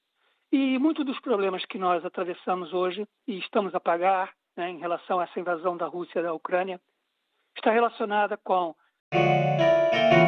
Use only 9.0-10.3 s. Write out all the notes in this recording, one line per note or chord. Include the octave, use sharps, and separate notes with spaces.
D3 F3 F#3 G#3
E4 A#4 D5
A#3 A4 A#4 E5 G5 C6
C#3 E3 C4 F4 F#4 A#4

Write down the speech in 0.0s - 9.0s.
E muitos dos problemas que nós atravessamos hoje e estamos a pagar né, em relação a essa invasão da Rússia da Ucrânia está relacionada com